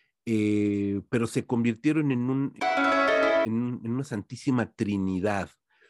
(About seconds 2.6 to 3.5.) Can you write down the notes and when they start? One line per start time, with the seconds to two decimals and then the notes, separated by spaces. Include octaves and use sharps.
2.61 E4 F#5
2.77 C#4
2.84 E5
2.92 C#4
3.08 A4 D#5
3.23 E4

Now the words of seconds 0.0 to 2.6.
eh, pero se convirtieron en